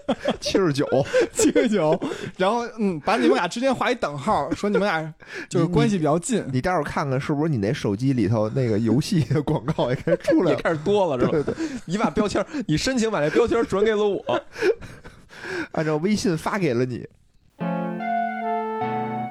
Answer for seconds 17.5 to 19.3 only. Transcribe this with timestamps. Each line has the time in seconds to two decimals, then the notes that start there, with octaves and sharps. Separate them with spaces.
17.61 F3 A3 C#4
18.00 F5 F#5
18.42 A4
18.81 B2 A3 F#5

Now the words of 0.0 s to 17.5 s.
七十九，七十九，然后嗯，把你们俩之间划一等号，说你们俩就是关系比较近。你待会儿看看是不是你那手机里头那个游戏的广告也开始出来了。也开始多了是吧？对对，你把标签儿，你申请把那标签儿转给了我。按照微信发给了你。